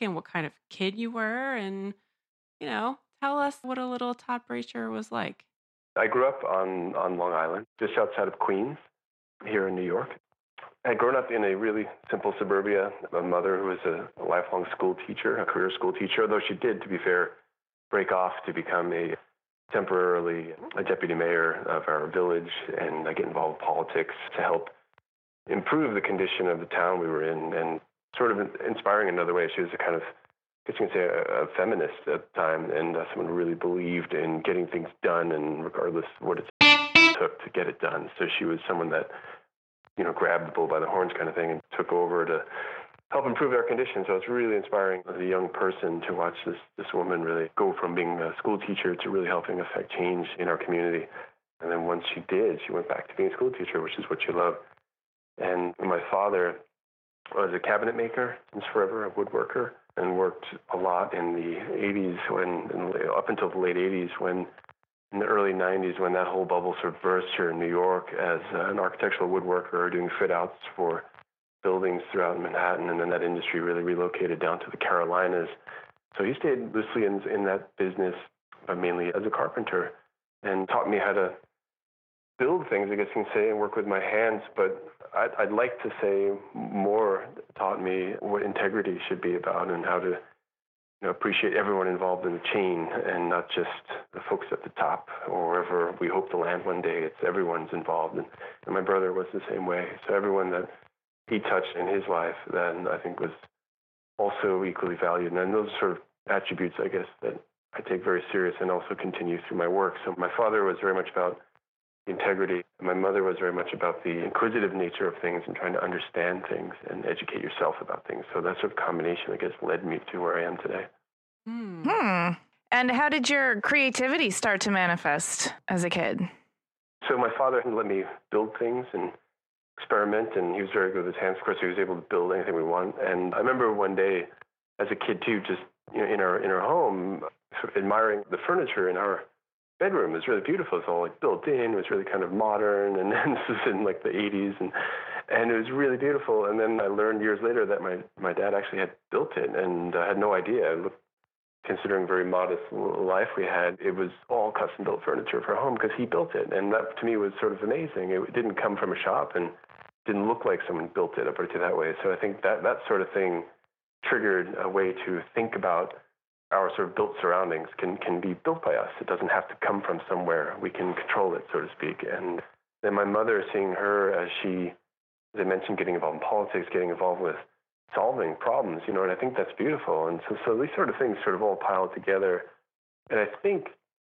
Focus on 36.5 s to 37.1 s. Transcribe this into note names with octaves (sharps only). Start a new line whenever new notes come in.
D4
E4